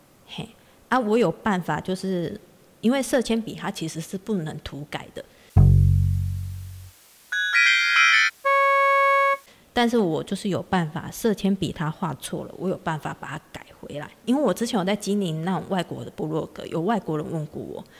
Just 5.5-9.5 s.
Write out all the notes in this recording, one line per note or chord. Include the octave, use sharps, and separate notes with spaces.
F#1
F#6 G#6
F6 G#6 A#6 B6 D7 D#7
G6 C7 G7
E6 F6 G6 C7 D7 D#7
A6 C#7
C#5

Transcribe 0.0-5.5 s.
嘿，啊，我有办法，就是因为色铅笔它其实是不能涂改的，